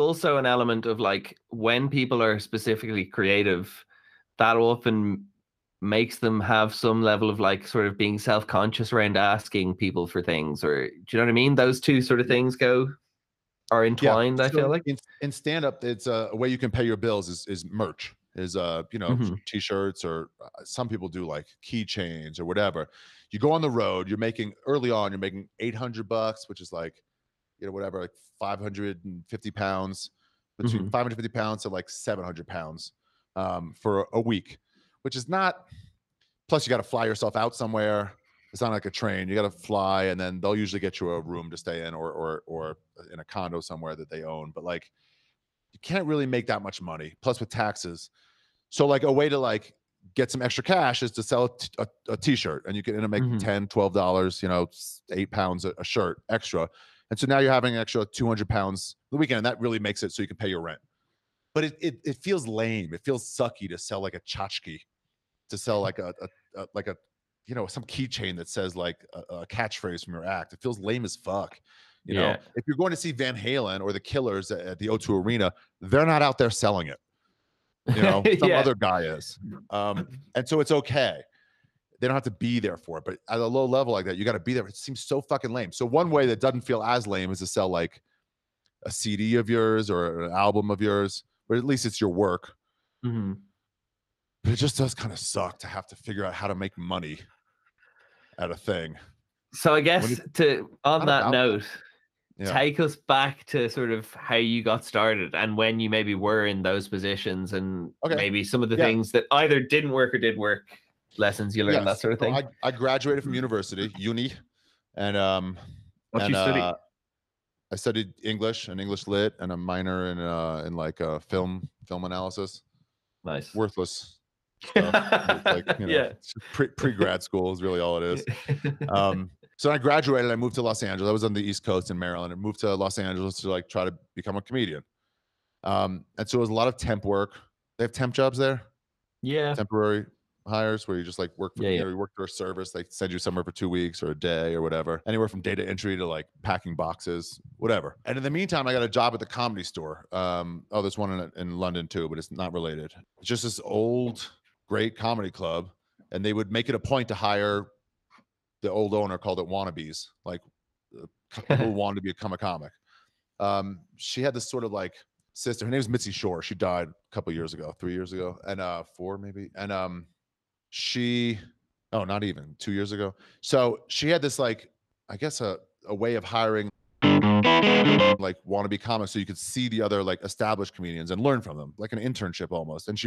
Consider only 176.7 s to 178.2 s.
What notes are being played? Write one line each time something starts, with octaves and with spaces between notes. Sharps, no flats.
G2 D3
G#2
B3 E4
G#3 B3
D3 G#3
G2 C5